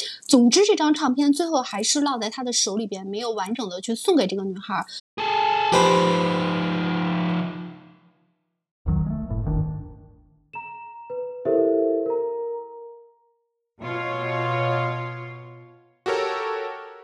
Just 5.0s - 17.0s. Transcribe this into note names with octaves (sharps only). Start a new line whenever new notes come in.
G#4 A4
F3 D#4 G4 B4 C5
E1 B1 D#3 F#3
G#3 A3
F#1 A2
D1 G1 D#3 D4
A#5 E7
B4
E4 G4 A4 A#4 C5 E5
A#4 A#5
B2 F4 C#5
F#4 G4 A4 A#4 C#5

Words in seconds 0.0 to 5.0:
总之，这张唱片最后还是落在他的手里边，没有完整的去送给这个女孩。